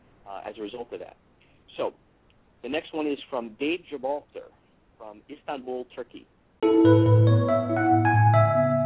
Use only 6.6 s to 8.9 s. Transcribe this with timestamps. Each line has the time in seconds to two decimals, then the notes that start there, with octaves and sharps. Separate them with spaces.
6.63 E4 A4
6.84 A2 B4
7.06 A2 B4
7.27 B3 C#5
7.48 B3 E5
7.70 E4
7.77 F#5
7.91 A2
8.05 G#5
8.13 A2
8.34 C#3 E5
8.55 B3